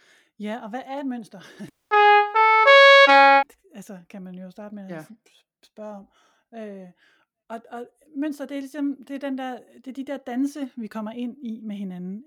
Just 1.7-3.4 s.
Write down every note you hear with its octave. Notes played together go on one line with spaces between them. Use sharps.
G#4
A4
C#5
C#4